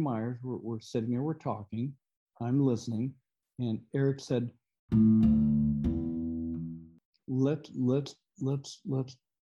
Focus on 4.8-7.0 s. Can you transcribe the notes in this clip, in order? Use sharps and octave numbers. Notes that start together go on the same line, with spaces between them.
A2
D2
E2